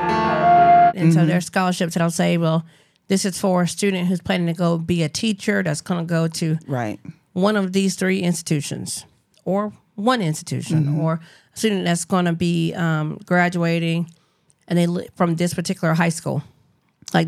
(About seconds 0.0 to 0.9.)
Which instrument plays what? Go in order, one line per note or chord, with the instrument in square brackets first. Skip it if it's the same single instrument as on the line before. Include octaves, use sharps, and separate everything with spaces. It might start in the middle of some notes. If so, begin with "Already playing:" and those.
Already playing: [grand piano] D#2 F3 [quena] A5
[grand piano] A3
[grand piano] D#2 [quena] D#5
[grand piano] F3 [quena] F5
[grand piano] C#3
[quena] F5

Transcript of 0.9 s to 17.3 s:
And so there are scholarships that'll say, well, this is for a student who's planning to go be a teacher that's going to go to right one of these three institutions or one institution Mm-hmm. or a student that's going to be um, graduating and they li- from this particular high school. Like